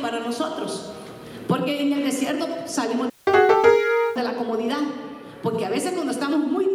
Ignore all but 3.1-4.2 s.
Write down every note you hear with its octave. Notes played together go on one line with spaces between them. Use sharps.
G4
F#4 G#4
G4 A4
G#4 A#4